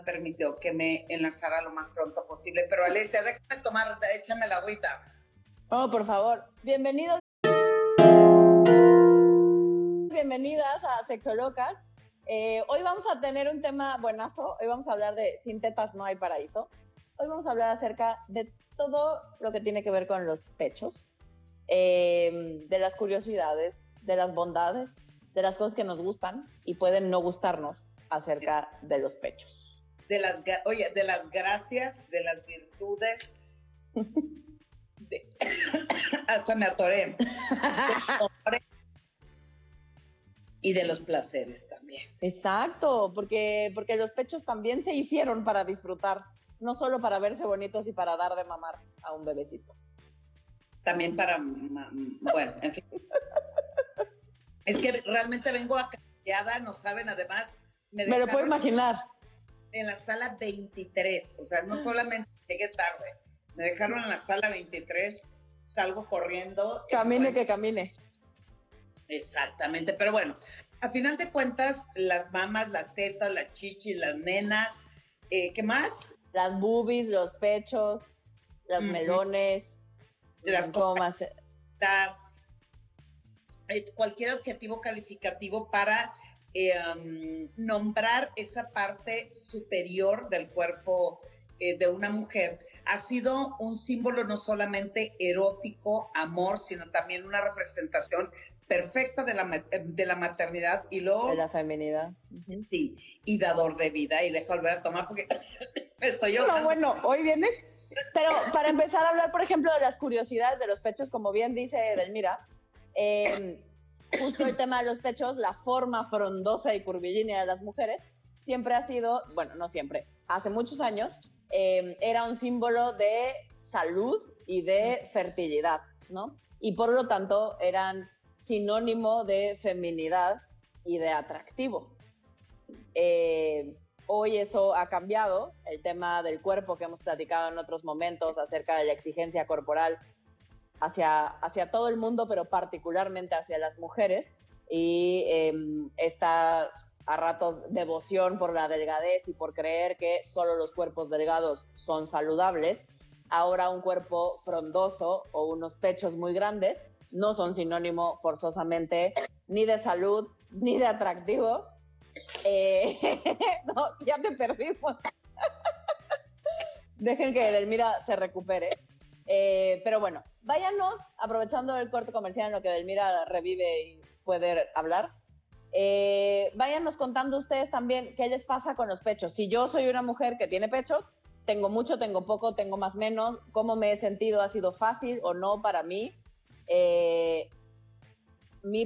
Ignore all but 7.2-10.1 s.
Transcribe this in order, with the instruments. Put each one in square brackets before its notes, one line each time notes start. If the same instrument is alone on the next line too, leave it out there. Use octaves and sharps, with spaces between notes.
[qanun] A4 D#5
F3 G#3 C4 E4
F4 A#4 B4